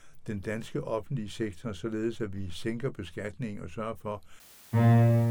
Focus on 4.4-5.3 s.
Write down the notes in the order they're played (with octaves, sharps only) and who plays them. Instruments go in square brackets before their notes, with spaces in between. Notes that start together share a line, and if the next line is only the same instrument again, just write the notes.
[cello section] A#2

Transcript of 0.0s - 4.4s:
den danske offentlige sektor, således at vi sænker beskatningen og sørger for,